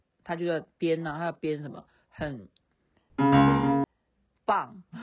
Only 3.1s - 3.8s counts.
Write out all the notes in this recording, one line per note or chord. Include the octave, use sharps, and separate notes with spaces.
C#3
C#2
A#3
C#3